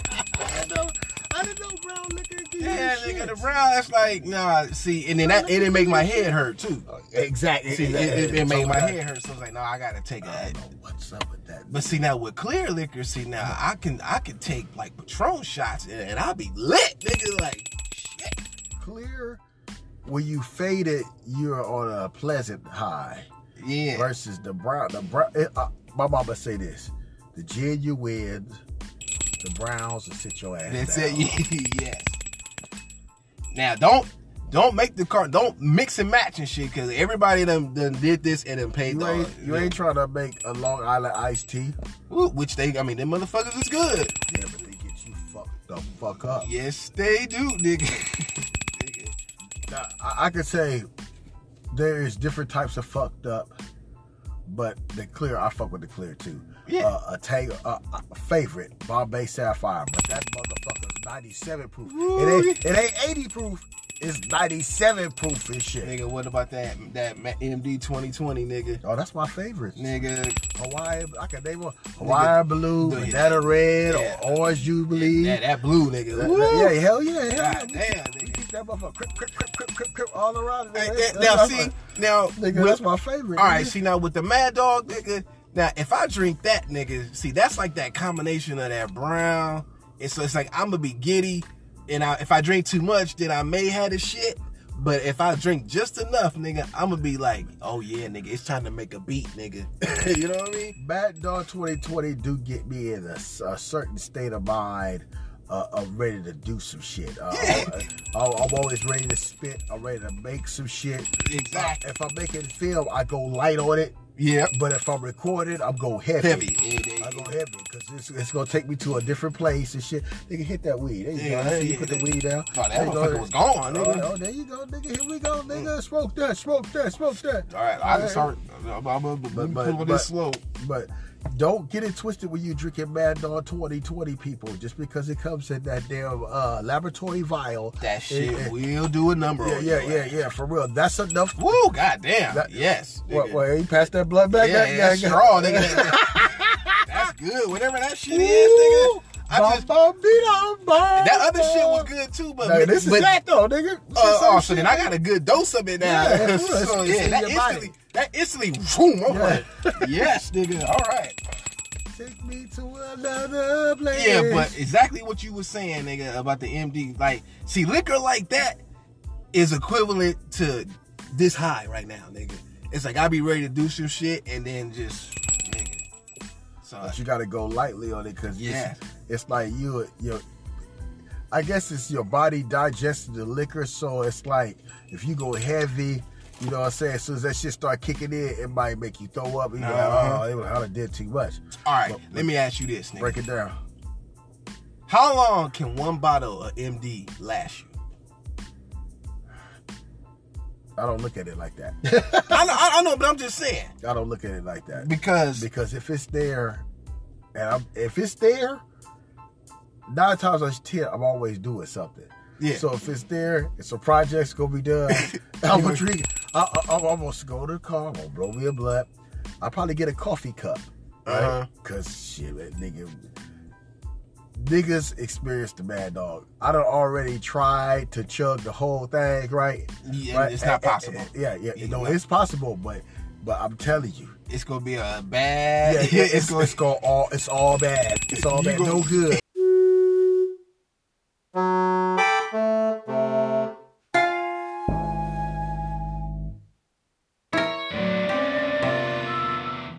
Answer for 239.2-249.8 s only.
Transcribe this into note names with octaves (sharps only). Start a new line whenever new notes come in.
F#4
F#3
A4 G5 B5 D6
A3
C3 A3
F4 F5 G#5
G#1 E3
E4 A#4 C#5
E2 A2 D3 F#3 D5
C4 C#4 G4
C3 A#3 F4
E6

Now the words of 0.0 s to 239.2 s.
didn't know, I didn't know brown liquor give you yeah, shit. nigga, the brown that's like nah. See, and then that it didn't make my head hurt too. Exactly. See, it, it, it made my head hurt, so I was like, no, I gotta take I a. don't know what's up with that. But see now with clear liquor, see now I can I can take like Patron shots and, and I'll be lit, nigga. Like shit. clear, when you fade it, you're on a pleasant high. Yeah. Versus the brown, the brown. It, uh, my mama say this: the genuines, the browns will sit your ass That's down. it. yes. Now don't don't make the car don't mix and match and shit because everybody done, done did this and then paid You the ain't, you ain't trying to make a Long Island iced tea. Ooh, which they I mean them motherfuckers is good. Yeah, but they get you fucked the fuck up. Yes, they do, nigga. Nigga. Now, I, I could say there is different types of fucked up, but the clear, I fuck with the clear too. Yeah. Uh, a tag, uh, a favorite, Bombay Sapphire, but that motherfucker's 97 proof. Ooh. It ain't, it ain't 80 proof. It's 97 proof and shit. Nigga, what about that that MD 2020, nigga? Oh, that's my favorite. Nigga, Hawaii, I can name one. Hawaiian blue, the- banana red, yeah. or orange jubilee. that, that blue nigga. That- that- yeah, hell yeah, hell yeah. Damn, nigga. That motherfucker crip, crip, crip, crip, crip, crip all around. Hey, that- That's now my- see, now Nigga, with- that's my favorite. All right, nigga. see now with the Mad Dog, nigga. Now if I drink that, nigga, see that's like that combination of that brown. And so it's like I'm gonna be giddy, and I, if I drink too much, then I may have the shit. But if I drink just enough, nigga, I'm gonna be like, oh yeah, nigga, it's time to make a beat, nigga. you know what I mean? Bad Dog 2020 do get me in a, a certain state of mind. Uh, I'm ready to do some shit. Uh, I, am always ready to spit. I'm ready to make some shit. Exactly. Uh, if I'm making film, I go light on it. Yeah. But if I'm recording, I'm go heavy. Heavy. Yeah, I go heavy because it's, it's gonna take me to a different place and shit. Nigga, hit that weed. There you Yeah, go. You yeah, put the weed down. Oh, that There motherfucker was gone, nigga. Oh, oh, there you go, nigga. Here we go, nigga. Smoke that, smoke that, smoke that. All right, I just All right. start. I'm, I'm, I'm, But- but, but- on but- this slow. But don't get it twisted when you drinking Mad Dog 2020, people. Just because it comes in that damn uh, laboratory vial. That shit it- will do a number. yeah, yeah, yeah, yeah. For real, that's enough. Woo, goddamn. That- yes. What? nigga. What? He passed that blood back. Yeah, That- that's that- straw, nigga. That's good. Whatever that shit is, nigga. I just that that other shit was good too, but No, this is but, that though, nigga. Uh, oh, so then I got a good dose of it now. Yeah, so yeah, that body. instantly, that instantly, boom, I'm Yeah. like, yes, nigga, all right. Take me to another place. Yeah, but exactly what you were saying, nigga, about the MD. Like, see, liquor like that is equivalent to this high right now, nigga. It's like I be ready to do some shit and then just, nigga. So But you gotta go lightly on it because Yeah. It's like you you I guess it's your body digesting the liquor, so it's like if you go heavy, you know what I'm saying, as soon as that shit start kicking in, it might make you throw up. You know, Uh-huh. oh, it was- I done did too much. all right, But- let me ask you this, nigga. Break it down. How long can one bottle of MD last you? I don't look at it like that. I know, I, I know, but I'm just saying I don't look at it like that. because Because if it's there, and I'm, if it's there, nine times out of ten, I'm always doing something. Yeah. So if it's there, it's a project's gonna be done. I'm gonna drink. I, I, I'm gonna go to the car. I'm gonna blow me a blunt. I'll probably get a coffee cup, right? Uh-huh. Cause shit, nigga, niggas experience the mad dog. I done already tried to chug the whole thing, right? Yeah, Right? it's not Eh, eh, possible. eh, Yeah, yeah, You no, know. it's possible, but but I'm telling you, it's gonna be a bad. yeah, yeah, it's, gonna it's gonna all it's all bad. It's all bad. gonna- no good.